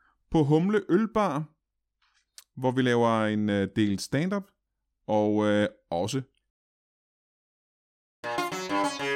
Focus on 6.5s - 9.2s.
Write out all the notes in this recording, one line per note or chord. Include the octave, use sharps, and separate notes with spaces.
A#2
F4
F#3
G2
C#4
C#3